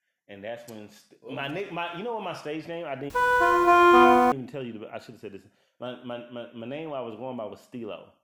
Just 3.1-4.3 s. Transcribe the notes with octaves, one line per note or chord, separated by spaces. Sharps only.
B4
F4
F4
B3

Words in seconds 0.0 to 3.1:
And that's when st- my nick my you know what my stage name I didn't